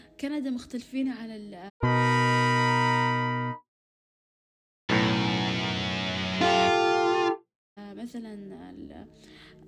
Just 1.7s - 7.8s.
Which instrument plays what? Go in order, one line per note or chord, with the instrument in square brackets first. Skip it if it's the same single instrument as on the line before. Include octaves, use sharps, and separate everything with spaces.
[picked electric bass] B2 [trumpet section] D#4 A#4 B5
[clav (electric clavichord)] B1 A2 [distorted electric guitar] F#2
[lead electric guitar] F4 [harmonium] G4 A4